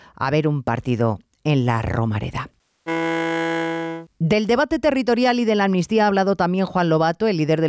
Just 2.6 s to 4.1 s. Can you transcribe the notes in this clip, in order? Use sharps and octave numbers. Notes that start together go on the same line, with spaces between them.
E3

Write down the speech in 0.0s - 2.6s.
a ver un partido en la Romareda.